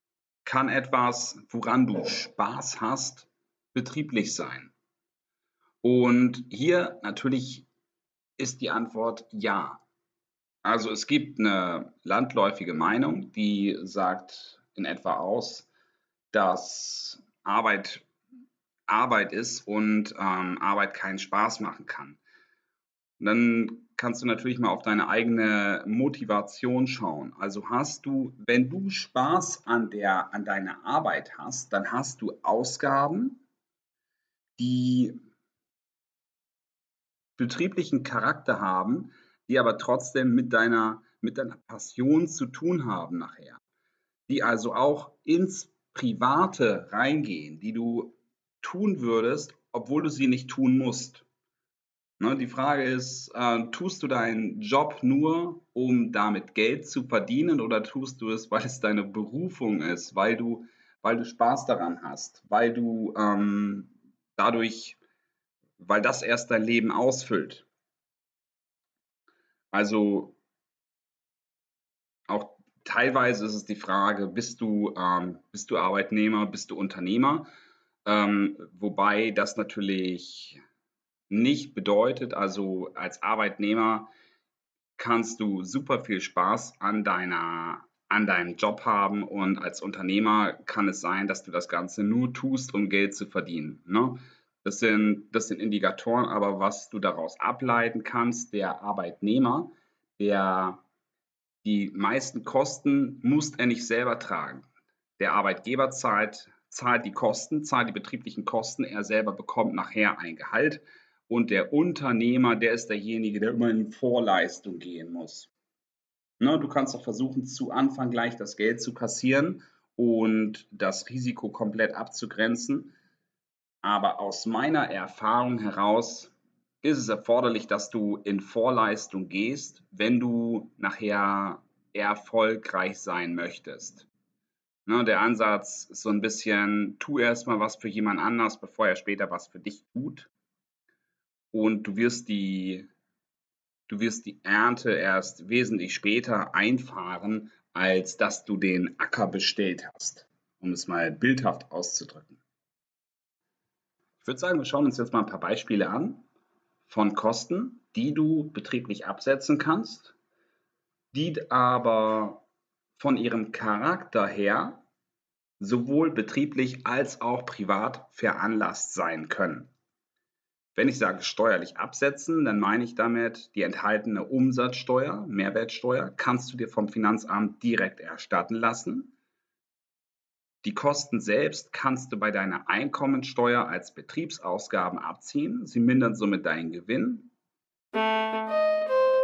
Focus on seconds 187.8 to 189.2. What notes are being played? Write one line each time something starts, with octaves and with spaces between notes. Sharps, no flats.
A3
D#5
C5